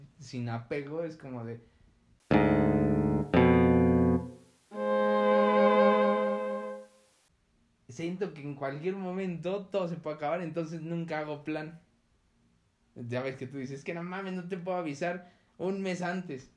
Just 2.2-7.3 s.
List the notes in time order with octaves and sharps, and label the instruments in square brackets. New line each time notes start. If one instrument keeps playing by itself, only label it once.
[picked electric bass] D2 G#2
F2 B2
[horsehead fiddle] G#3 C5